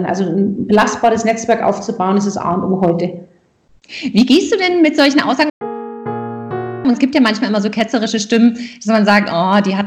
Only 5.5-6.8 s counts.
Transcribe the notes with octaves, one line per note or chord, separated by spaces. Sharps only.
A#3 G#4
A#2 G#4
A#2 F#4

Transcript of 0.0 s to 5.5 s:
Also ein belastbares Netzwerk aufzubauen, ist das A und O heute. Wie gehst du denn mit solchen Aussagen?